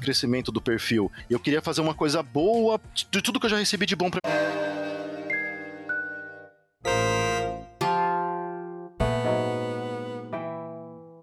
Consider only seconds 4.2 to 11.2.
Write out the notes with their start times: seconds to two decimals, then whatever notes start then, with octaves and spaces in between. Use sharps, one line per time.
4.24 G2 D#3 E5
5.30 G#6 C7
5.89 F#6
6.85 A1 F3 A#3 G#4 A#4 C5 B6
7.81 F3 F4 G4
9.00 A#2 A3 B3 G#4
9.24 G#2 F#3
10.33 E3 E4 G5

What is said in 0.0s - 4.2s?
crescimento do perfil? Eu queria fazer uma coisa boa de tudo que eu já recebi de bom pra